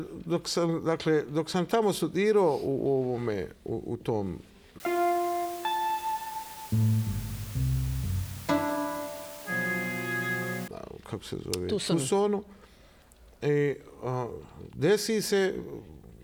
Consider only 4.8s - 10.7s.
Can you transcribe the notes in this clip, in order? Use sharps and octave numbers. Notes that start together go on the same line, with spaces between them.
F4 F5
A5
A2
G1
C2
F#1
D4 E4
B2 F3 F#3 G#4